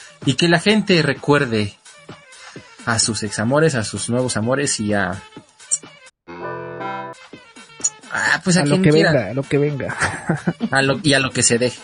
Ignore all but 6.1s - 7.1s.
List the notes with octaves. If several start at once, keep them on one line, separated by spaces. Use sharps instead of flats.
F2
C3 B4 D5
G3 E4